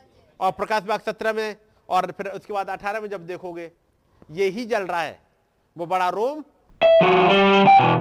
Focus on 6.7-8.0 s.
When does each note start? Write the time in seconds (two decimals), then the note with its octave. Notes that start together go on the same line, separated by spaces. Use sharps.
6.83 E5
7.01 F3 F#4
7.28 G3
7.65 D2 G5
7.79 B2 E3